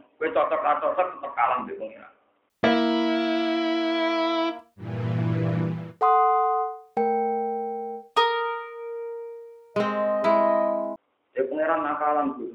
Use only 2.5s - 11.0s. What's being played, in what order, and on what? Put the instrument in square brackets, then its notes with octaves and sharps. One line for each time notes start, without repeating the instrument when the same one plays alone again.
[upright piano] A#3 [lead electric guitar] E4
[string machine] G2 A#2 E3
[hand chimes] A4 F#5 C6 D#6
A3 A#4 G5
[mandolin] A#4 D#6
[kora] G#3 C4 [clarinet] D#5
[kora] G#3 E4